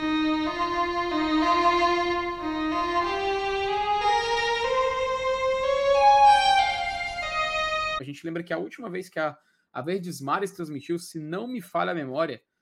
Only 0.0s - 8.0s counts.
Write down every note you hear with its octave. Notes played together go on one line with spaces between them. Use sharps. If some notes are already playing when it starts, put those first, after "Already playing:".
Already playing: D#4
F4
D#4
F4
D#4
F4
G4
G#4
A#4
C5
C#5
G#5
G5
F5
D#5